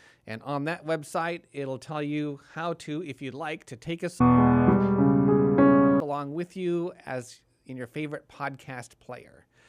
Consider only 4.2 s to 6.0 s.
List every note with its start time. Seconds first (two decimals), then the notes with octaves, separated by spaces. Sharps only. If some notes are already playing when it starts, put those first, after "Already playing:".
Already playing: E2 B2 B3
4.38 G#3
4.68 G3
4.98 C#3
5.28 G#4
5.58 C#4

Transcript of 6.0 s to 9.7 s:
along with you as in your favorite podcast player.